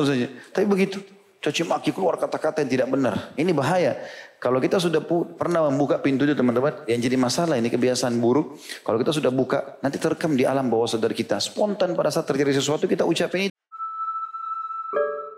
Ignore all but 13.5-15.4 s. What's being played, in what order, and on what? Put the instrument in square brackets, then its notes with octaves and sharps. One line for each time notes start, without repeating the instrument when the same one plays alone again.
[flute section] E6
[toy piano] G#4 A4 D5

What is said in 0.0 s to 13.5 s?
saja. Tapi begitu. Caci maki keluar kata-kata yang tidak benar. Ini bahaya. Kalau kita sudah pernah membuka pintu teman-teman, yang jadi masalah ini kebiasaan buruk. Kalau kita sudah buka, nanti terekam di alam bawah sadar kita. Spontan pada saat terjadi sesuatu kita ucapin